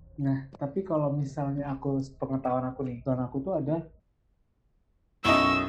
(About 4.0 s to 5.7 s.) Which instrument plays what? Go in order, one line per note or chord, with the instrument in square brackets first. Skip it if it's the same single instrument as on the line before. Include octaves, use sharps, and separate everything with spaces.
[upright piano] B1 F#2 [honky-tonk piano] E4 D#5 [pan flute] C#6 [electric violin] E6